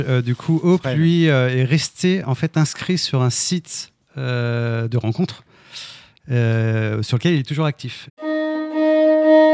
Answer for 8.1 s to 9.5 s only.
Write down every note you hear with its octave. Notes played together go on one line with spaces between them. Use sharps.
D#4
D#4
D#4